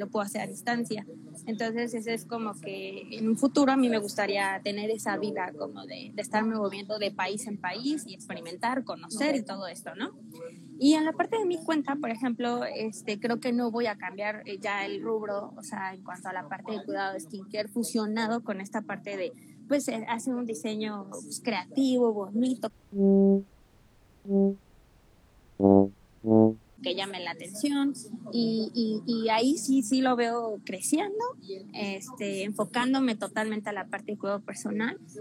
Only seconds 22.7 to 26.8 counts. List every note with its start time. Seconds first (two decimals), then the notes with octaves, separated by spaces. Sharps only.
22.95 G3
24.28 G3
25.60 G2
26.26 A2